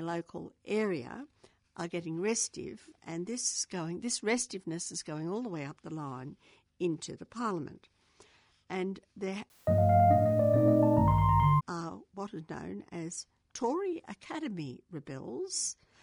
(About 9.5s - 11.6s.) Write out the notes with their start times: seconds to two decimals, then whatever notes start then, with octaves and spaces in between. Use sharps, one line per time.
9.67 G2 F3 A3 D#5
9.78 F5
9.89 F5
10.00 F5
10.10 A2 A3 D4 D#5
10.26 D#5
10.39 D5
10.54 A#2 A3 C4 D#4 D5
10.68 D#5
10.83 A5
10.97 A1 G2 D#3 A#5
11.08 C6
11.18 C6
11.29 A#5
11.40 D3 C6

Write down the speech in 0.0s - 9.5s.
local area, are getting restive, and this is going. This restiveness is going all the way up the line into the Parliament. And there